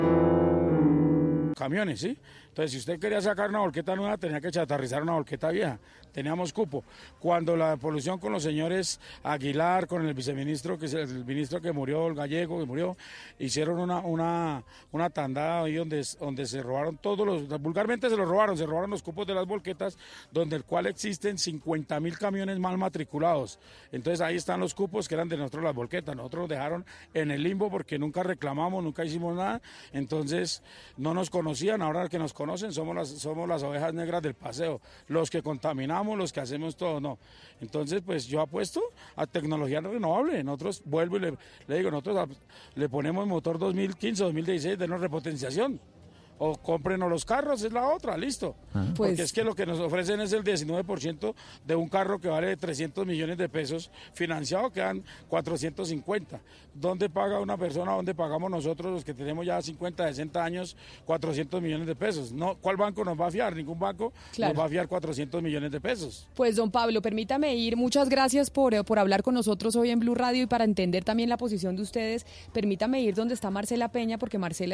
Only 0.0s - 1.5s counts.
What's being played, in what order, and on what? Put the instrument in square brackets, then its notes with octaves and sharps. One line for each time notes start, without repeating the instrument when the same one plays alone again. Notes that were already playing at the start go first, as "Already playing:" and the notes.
Already playing: [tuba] F2 [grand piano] E3
[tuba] E2 [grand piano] D#3
[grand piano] D3
D#3